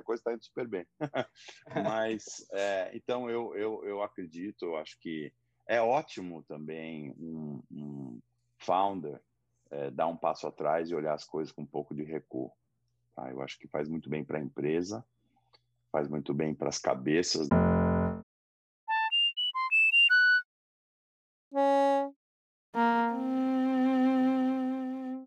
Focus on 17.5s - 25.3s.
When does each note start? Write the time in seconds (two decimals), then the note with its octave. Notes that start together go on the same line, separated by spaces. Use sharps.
17.51 F1
18.88 A5
19.11 F7
19.37 F#7
19.55 C6
19.71 E7
19.92 F7
20.10 F#6
21.54 C#4
22.75 A#3
23.13 C4